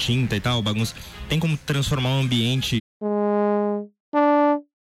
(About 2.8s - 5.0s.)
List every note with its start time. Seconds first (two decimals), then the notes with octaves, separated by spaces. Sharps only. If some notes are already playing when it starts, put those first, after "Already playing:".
3.02 G#3
4.14 D4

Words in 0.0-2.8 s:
tinta e tal, bagunça. Tem como transformar um ambiente